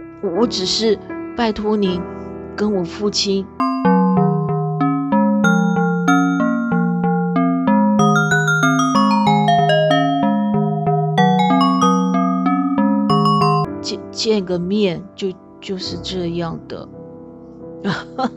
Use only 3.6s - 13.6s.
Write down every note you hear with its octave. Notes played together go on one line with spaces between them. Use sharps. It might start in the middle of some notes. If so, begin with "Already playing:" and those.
Already playing: C4 C6
F#3
D#3
D#3
C#4
G#3
F3 F6
F3
C#4 F6
A#3
F3
F3
C4
G#3
D#3 D#6
F6
D#3 F#6
F6
C4 F6
D#6
G#3 C#6
A#5
D#3 G#5
F5
D#3
D#5
C#4 F5
G#3
D#3
D#3
F#3 F#5
G#5
C4
C#6
F#3 D#6
C4
C#4
G#3
D#3 C#6
C#6
D#3 C6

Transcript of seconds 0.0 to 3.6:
我只是拜托您跟我父亲